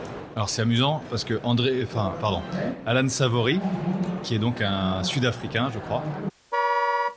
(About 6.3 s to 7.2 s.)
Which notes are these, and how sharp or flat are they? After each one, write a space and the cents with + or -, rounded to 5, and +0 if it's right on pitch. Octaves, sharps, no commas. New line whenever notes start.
A#4 +40 C#5 +40 B5 -30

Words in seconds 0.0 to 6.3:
Alors c'est amusant parce que André, enfin pardon, Alan Savory, qui est donc un Sud-Africain, je crois.